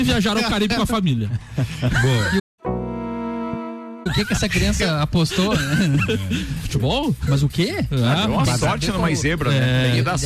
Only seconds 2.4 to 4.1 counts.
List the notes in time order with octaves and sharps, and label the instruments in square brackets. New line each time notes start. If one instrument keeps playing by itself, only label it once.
[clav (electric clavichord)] B1 F#4 B4 [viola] A#3 E4